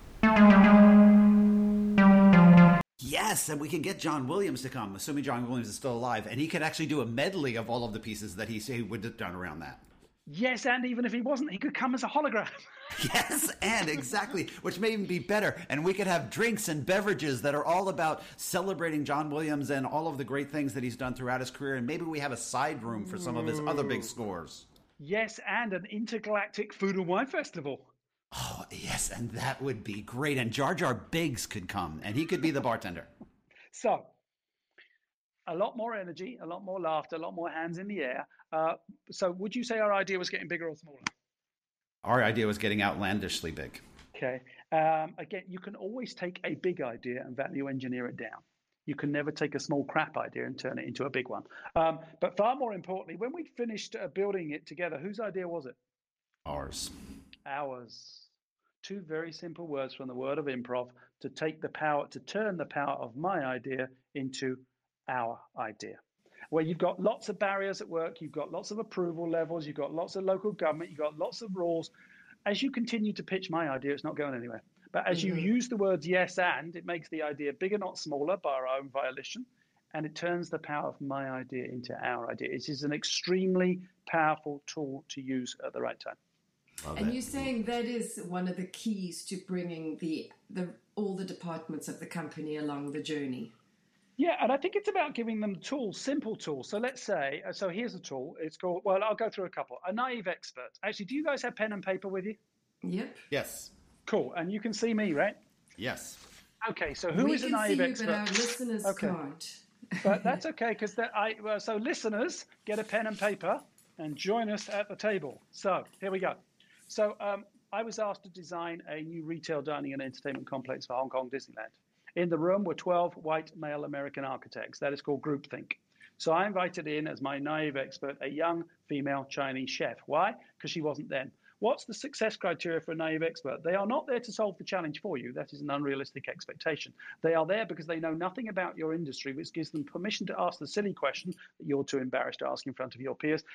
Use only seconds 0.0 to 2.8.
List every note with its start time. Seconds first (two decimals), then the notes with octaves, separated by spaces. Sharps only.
0.23 A3
0.36 G#3
0.50 G3
0.64 G#3
1.98 G3
2.33 F3
2.57 F3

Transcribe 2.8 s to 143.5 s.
Yes, and we can get John Williams to come, assuming John Williams is still alive, and he could actually do a medley of all of the pieces that he, he would have done around that. Yes, and even if he wasn't, he could come as a hologram. yes, and exactly, which may even be better. And we could have drinks and beverages that are all about celebrating John Williams and all of the great things that he's done throughout his career. And maybe we have a side room for some of his other big scores. Yes, and an intergalactic food and wine festival. Oh, yes, and that would be great. And Jar Jar Binks could come, and he could be the bartender. so, a lot more energy, a lot more laughter, a lot more hands in the air. Uh, so, would you say our idea was getting bigger or smaller? Our idea was getting outlandishly big. Okay. Um, again, you can always take a big idea and value engineer it down. You can never take a small crap idea and turn it into a big one. Um, but far more importantly, when we finished uh, building it together, whose idea was it? Ours. Ours. Two very simple words from the word of improv to take the power, to turn the power of my idea into our idea. Where you've got lots of barriers at work, you've got lots of approval levels, you've got lots of local government, you've got lots of rules, as you continue to pitch my idea, it's not going anywhere. But as mm-hmm. you use the words yes and, it makes the idea bigger, not smaller, by our own violation. And it turns the power of my idea into our idea. It is an extremely powerful tool to use at the right time. Love and it. you're saying that is one of the keys to bringing the, the all the departments of the company along the journey. Yeah, and I think it's about giving them tools, simple tools. So let's say, uh, so here's a tool. It's called, well, I'll go through a couple. A naive expert. Actually, do you guys have pen and paper with you? Yep. Yes. Cool. And you can see me, right? Yes. Okay, so who we is a naive you, expert? But our listeners okay. can't. but that's okay because I well, so listeners get a pen and paper and join us at the table. So here we go. So um, I was asked to design a new retail dining and entertainment complex for Hong Kong Disneyland. In the room were 12 white male American architects. That is called groupthink. So I invited in as my naive expert a young female Chinese chef. Why? Because she wasn't then. What's the success criteria for a naive expert? They are not there to solve the challenge for you. That is an unrealistic expectation. They are there because they know nothing about your industry, which gives them permission to ask the silly question that you're too embarrassed to ask in front of your peers,